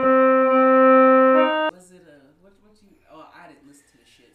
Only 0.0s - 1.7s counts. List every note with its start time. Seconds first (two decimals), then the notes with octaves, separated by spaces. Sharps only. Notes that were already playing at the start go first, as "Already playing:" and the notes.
Already playing: C4
0.46 C4
1.34 D#4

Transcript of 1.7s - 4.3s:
Was it a what? What you? Oh, I didn't listen to the shit.